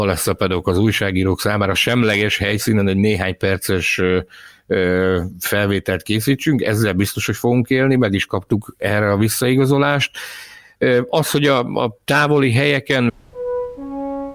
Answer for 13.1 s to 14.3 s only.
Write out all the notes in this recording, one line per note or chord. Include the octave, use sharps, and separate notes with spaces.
B4
C#4